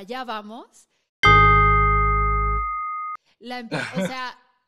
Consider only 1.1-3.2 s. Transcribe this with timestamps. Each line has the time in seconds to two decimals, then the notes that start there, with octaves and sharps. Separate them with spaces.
1.23 G#1 G#4 D#6 G6 C7